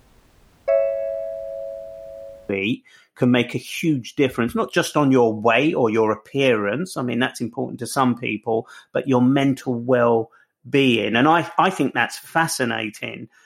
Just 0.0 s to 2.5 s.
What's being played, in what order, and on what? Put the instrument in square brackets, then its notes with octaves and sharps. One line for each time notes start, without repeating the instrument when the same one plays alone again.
[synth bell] C#5 E5